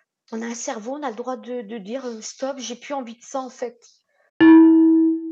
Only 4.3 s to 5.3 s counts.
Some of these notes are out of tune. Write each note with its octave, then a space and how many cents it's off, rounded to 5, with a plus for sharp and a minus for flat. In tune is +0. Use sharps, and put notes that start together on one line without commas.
E4 -30